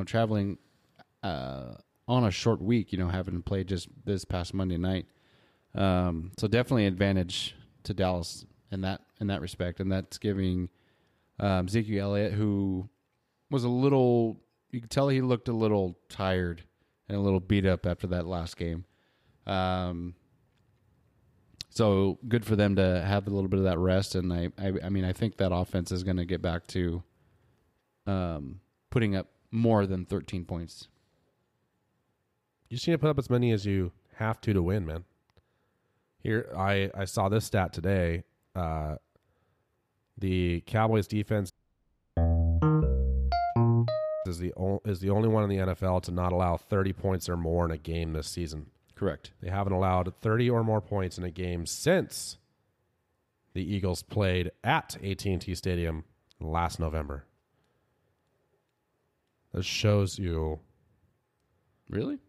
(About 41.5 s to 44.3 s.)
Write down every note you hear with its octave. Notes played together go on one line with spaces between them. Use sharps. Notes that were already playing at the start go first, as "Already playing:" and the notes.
E2
D#3
C2
F5
A#2
D#5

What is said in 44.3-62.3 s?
is the o- is the only one in the NFL to not allow 30 points or more in a game this season. Correct. They haven't allowed 30 or more points in a game since the Eagles played at AT&T Stadium last November. This shows you, Really?